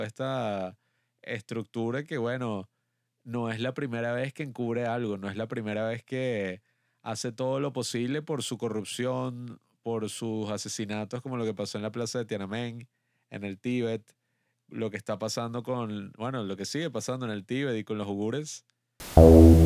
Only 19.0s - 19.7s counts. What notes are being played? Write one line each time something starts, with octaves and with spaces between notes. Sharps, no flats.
E2